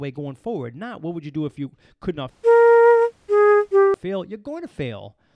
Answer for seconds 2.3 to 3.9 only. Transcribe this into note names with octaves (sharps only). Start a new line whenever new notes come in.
A#4
G#4
G4